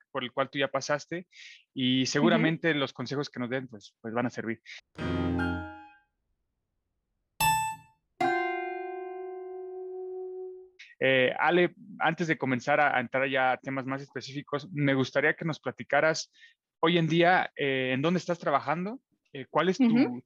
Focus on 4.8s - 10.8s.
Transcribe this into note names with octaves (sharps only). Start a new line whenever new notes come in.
F2 B2 D#3 D#4
G#5 F6 G6
A5
F4 F#4 F#5 G5 G6